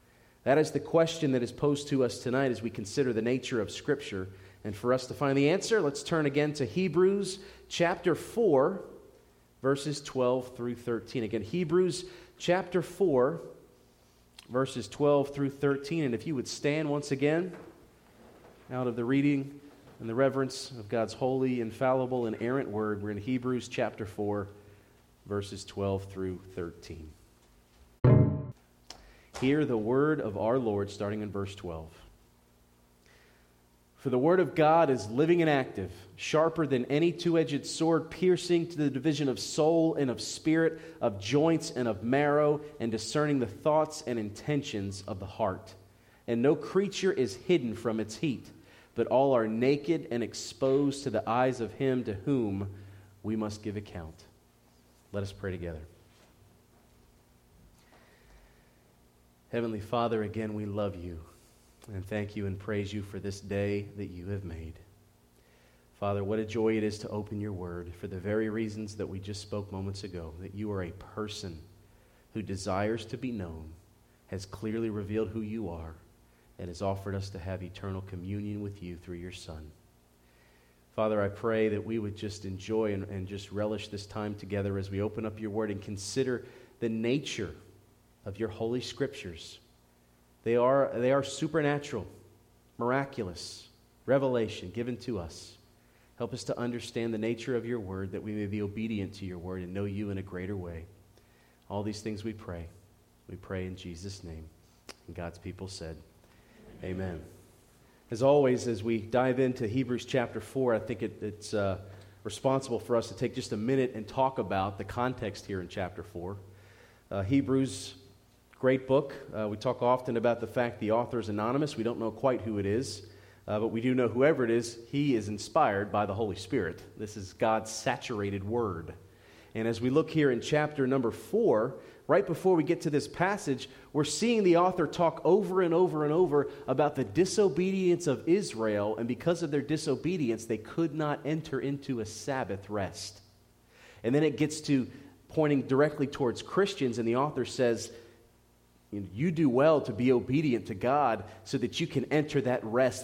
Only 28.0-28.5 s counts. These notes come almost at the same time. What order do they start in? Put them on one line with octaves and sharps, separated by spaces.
B2 D3 G#3 F#2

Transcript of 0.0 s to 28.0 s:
That is the question that is posed to us tonight as we consider the nature of Scripture. And for us to find the answer, let's turn again to Hebrews chapter 4, verses 12 through 13. Again, Hebrews chapter 4, verses 12 through 13. And if you would stand once again out of the reading and the reverence of God's holy, infallible, and errant word. We're in Hebrews chapter 4, verses 12 through 13.